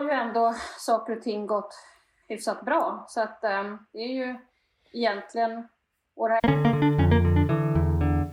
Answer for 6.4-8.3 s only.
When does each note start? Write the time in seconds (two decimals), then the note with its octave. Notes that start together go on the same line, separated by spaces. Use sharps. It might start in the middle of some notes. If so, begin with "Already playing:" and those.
6.44 A#3
6.48 D3 C#4
6.65 A#3
6.73 D3
6.82 D4
6.98 F2 C#4
7.11 A#3
7.25 D3
7.36 D4
7.49 D3 E3
7.75 E2
8.01 D3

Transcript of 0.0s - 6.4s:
ju ändå saker och ting gått hyfsat bra. Så att eh, det är ju egentligen våra